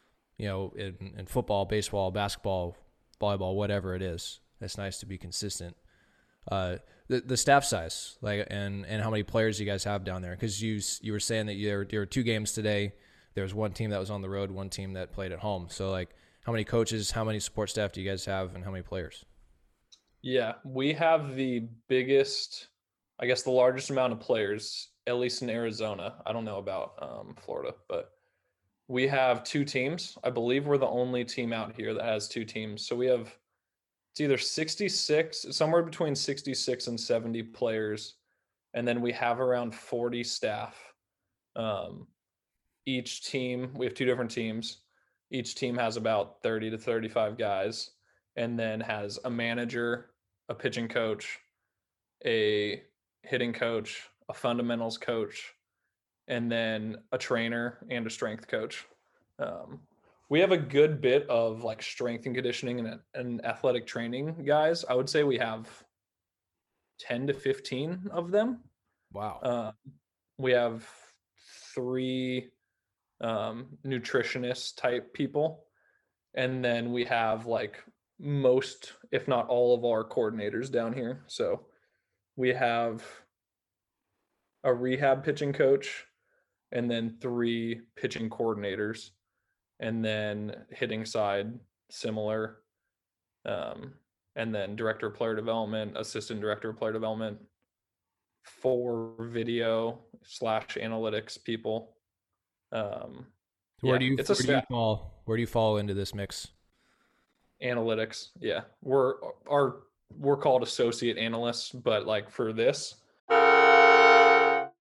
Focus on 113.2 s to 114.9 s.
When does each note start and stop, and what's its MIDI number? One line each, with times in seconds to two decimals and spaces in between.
113.31 114.61 49
113.31 114.61 65
113.31 114.61 69
113.31 114.61 70
113.31 114.61 78
113.31 114.61 79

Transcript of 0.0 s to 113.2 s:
You know, in, in football, baseball, basketball, volleyball, whatever it is, it's nice to be consistent. Uh, the the staff size, like, and and how many players you guys have down there? Because you you were saying that there there were two games today. There was one team that was on the road, one team that played at home. So like, how many coaches, how many support staff do you guys have, and how many players? Yeah, we have the biggest I guess the largest amount of players, at least in Arizona. I don't know about um, Florida, but we have two teams. I believe we're the only team out here that has two teams. So we have it's either 66, somewhere between 66 and 70 players, and then we have around 40 staff. Um, each team, we have two different teams. Each team has about 30 to 35 guys, and then has a manager, a pitching coach, a hitting coach, a fundamentals coach, and then a trainer and a strength coach. Um, we have a good bit of like strength and conditioning and, and athletic training guys. I would say we have 10 to 15 of them. Wow. Uh, we have three um, nutritionist type people, and then we have like most, if not all, of our coordinators down here. So we have a rehab pitching coach, and then three pitching coordinators, and then hitting side similar, um, and then director of player development, assistant director of player development, four video slash analytics people. Um, where yeah, do you it's a where do you fall where do you fall into this mix? analytics yeah we're our we're called associate analysts but like for this